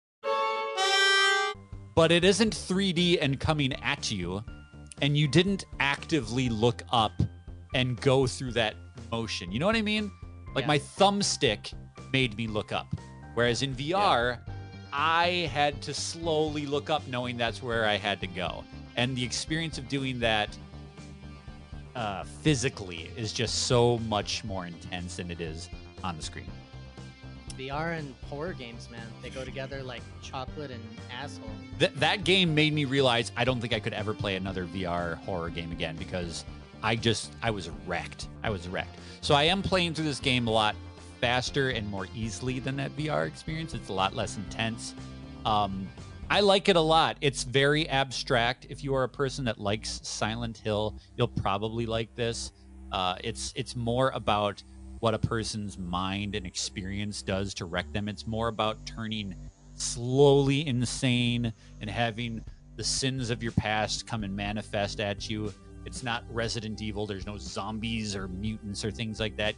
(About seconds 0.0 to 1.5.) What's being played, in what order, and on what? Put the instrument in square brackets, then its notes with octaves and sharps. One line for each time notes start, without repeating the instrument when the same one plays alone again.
[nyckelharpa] A4 C#5
[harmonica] G4 [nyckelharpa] G#4
[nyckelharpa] G#4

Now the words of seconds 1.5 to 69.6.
but it isn't 3d and coming at you. And you didn't actively look up and go through that motion. You know what i mean? Like Yeah. my thumbstick made me look up whereas in vr i had to slowly look up knowing that's where i had to go and the experience of doing that uh, physically is just so much more intense than it is on the screen VR and horror games, man, they go together like chocolate and asshole. Th- that game made me realize I don't think I could ever play another VR horror game again because I just I was wrecked. I was wrecked. So I am playing through this game a lot faster and more easily than that VR experience. It's a lot less intense. Um, I like it a lot. It's very abstract. If you are a person that likes Silent Hill, you'll probably like this. Uh, it's it's more about what a person's mind and experience does to wreck them. It's more about turning slowly insane and having the sins of your past come and manifest at you. It's not Resident Evil. There's no zombies or mutants or things like that.